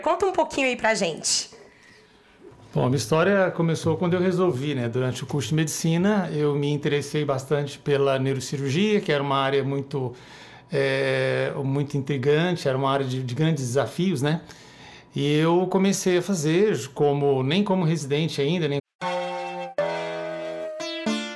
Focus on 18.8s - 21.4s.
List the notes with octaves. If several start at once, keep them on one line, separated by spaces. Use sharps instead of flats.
F3 G5
E2 D5 D#5
E4
A3 D4 F4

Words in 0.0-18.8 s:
Conta um pouquinho aí pra gente. Bom, a minha história começou quando eu resolvi, né? Durante o curso de medicina, eu me interessei bastante pela neurocirurgia, que era uma área muito, é, muito intrigante, era uma área de, de grandes desafios, né? E eu comecei a fazer, como nem como residente ainda, nem